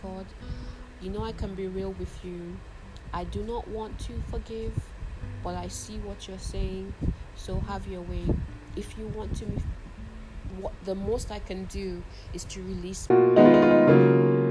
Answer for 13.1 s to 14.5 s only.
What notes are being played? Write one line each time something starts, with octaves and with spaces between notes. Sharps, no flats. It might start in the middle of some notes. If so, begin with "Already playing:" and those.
Already playing: B2 A#3 F4 F#4
D#3 G#3 B3 D#4
F4
D#4
F4
D#4
C#3 F#3 A#3 F4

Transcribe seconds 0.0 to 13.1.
God, you know I can be real with you. I do not want to forgive, but I see what you're saying, so have your way. If you want to, what the most I can do is to release